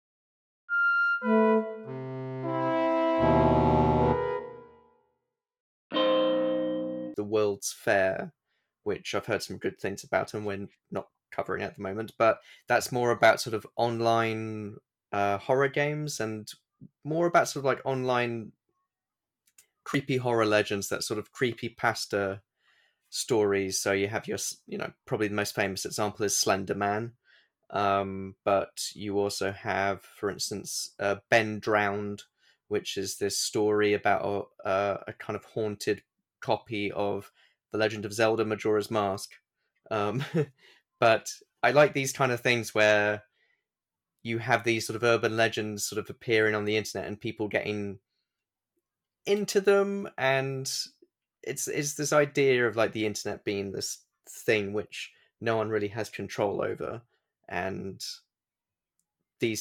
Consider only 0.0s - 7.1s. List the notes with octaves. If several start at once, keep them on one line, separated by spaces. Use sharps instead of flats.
F6
A3 B4
C3
C4 E4
D#2 B2
G#4 A#4 B4
B1 D#4 C5